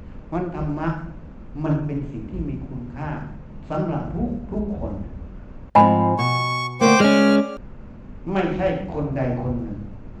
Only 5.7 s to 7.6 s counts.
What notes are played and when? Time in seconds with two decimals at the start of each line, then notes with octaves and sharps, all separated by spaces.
5.75 G#2 F3 C4 D#5 G#5 B5
6.19 B2 C#6
6.81 D3 A3 A#3 C5 G5 D6
7.00 G#3 C#4 D5 F6